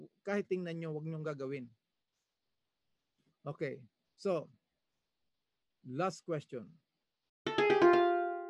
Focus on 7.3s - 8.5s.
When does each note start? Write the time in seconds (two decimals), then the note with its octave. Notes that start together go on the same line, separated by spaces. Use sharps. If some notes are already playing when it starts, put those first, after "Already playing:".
7.46 A4
7.58 G#4
7.70 G4
7.82 F4
7.93 F5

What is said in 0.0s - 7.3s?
kahit tingnan niyo, huwag niyo gagawin. Okay. So last question.